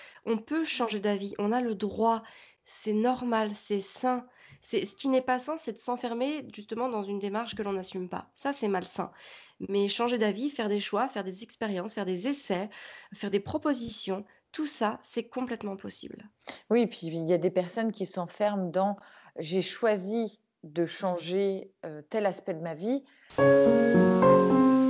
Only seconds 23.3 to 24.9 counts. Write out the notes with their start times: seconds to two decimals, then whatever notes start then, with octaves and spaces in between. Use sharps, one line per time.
23.38 C#3 C#5
23.66 A#3
23.94 F#3
24.22 C#3 C5
24.50 C4